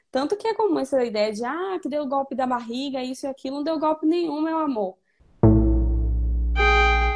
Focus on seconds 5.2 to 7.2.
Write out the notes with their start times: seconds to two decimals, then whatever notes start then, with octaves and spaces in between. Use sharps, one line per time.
5.43 A#1 A2
6.56 G#4 G5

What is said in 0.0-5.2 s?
Tanto que é comum essa ideia de, ah, que deu golpe da barriga, isso e aquilo. Não deu golpe nenhum, meu amor.